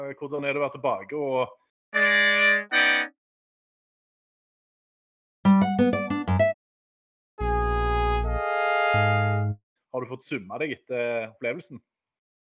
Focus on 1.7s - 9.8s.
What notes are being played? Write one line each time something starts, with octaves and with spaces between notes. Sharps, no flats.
G#3 D5
B3 C#4 D#4 D5 F#5 G5
G3
F#5
B3
D5
D4
F#2
E5
A#1 B2 G#4
G#4 A4 D#5 F5
G#2